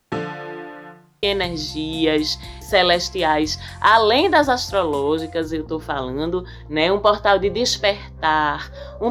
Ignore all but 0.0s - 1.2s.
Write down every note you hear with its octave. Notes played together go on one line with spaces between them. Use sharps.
D3 F3